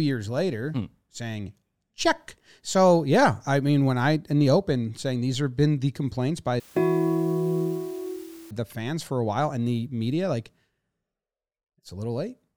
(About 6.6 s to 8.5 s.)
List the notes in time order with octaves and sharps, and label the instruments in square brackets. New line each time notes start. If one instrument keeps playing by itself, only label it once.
[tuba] E3 [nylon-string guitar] E4 [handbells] F#4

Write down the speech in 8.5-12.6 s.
the fans for a while and the media, like, it's a little late